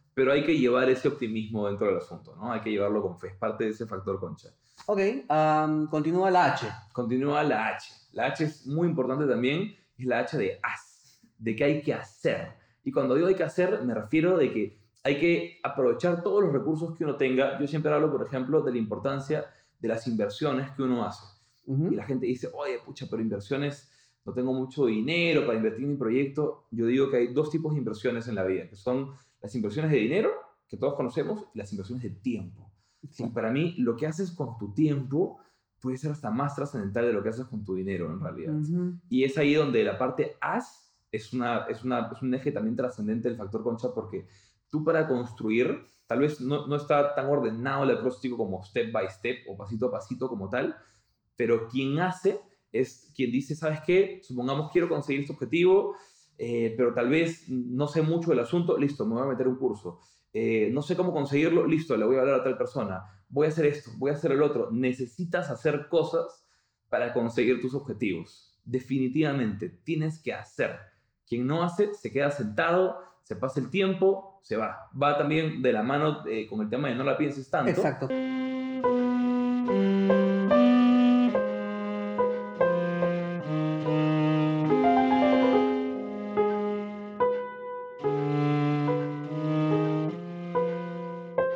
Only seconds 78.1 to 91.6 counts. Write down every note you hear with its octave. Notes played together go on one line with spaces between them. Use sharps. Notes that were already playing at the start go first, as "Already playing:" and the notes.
Already playing: C4 C5
B3 B4
G3 B4
C5
B3 D5
G#3 C5
B4
F3 C5
C5
D#3
D#3 B4
C4 G#4
F5
G5
G#5
D5
C5
B4
G#4
G#3
G#4
B4
D3 G#4
B4
D#3
G#4
F3
B4
C5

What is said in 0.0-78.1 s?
pero hay que llevar ese optimismo dentro del asunto, ¿no? Hay que llevarlo con fe, es parte de ese factor concha. Ok, am, continúa la H. Continúa la H. La H es muy importante también, es la H de haz, de que hay que hacer. Y cuando digo hay que hacer, me refiero de que hay que aprovechar todos los recursos que uno tenga. Yo siempre hablo, por ejemplo, de la importancia de las inversiones que uno hace. Ujú. Y la gente dice, oye, pucha, pero inversiones, no tengo mucho dinero para invertir en mi proyecto. Yo digo que hay dos tipos de inversiones en la vida, que son las inversiones de dinero, que todos conocemos, y las inversiones de tiempo. Sí. Y para mí, lo que haces con tu tiempo puede ser hasta más trascendental de lo que haces con tu dinero, en realidad. Ujú. Y es ahí donde la parte haz es, una, es, una, es un eje también trascendente del factor concha, porque tú para construir, tal vez no, no está tan ordenado el acróstico como step by step o pasito a pasito como tal, pero quien hace es quien dice, ¿sabes qué? Supongamos quiero conseguir este objetivo, eh, pero tal vez no sé mucho del asunto, listo, me voy a meter un curso. Eh, no sé cómo conseguirlo, listo, le voy a hablar a tal persona. Voy a hacer esto, voy a hacer el otro. Necesitas hacer cosas para conseguir tus objetivos. Definitivamente, tienes que hacer. Quien no hace, se queda sentado, se pasa el tiempo, se va. Va también de la mano eh, con el tema de no la pienses tanto Exacto,